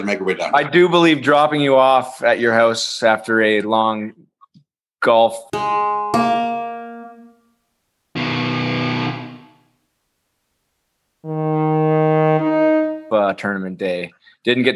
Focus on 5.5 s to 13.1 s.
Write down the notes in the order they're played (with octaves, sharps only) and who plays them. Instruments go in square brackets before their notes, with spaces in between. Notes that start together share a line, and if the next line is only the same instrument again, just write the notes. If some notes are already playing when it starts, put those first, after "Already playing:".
[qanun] G#3
A#3
[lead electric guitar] B2 D#3
[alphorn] D#3
D#4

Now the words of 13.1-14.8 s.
uh, tournament day. Didn't get